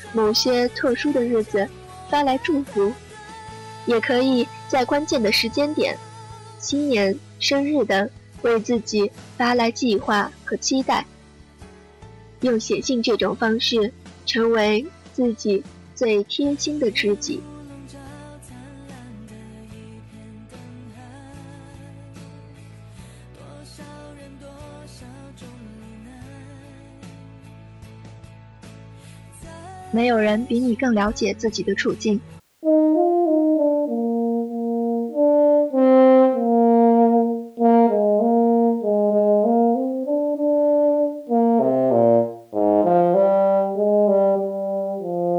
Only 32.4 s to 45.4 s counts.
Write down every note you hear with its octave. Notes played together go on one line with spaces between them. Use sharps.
D#4
F4
D#4
D4
A#3
A#3
D4
C4
A#3
A#3
G#3
A#3
G#3
G#3
A#3
C4
D4
D4
A#3
C3
A#2
G#2
F3
G3
G#3
G3
G3
F3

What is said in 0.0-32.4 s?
某些特殊的日子发来祝福，也可以在关键的时间点，新年、生日等，为自己发来计划和期待。用写信这种方式，成为自己最贴心的知己。没有人比你更了解自己的处境，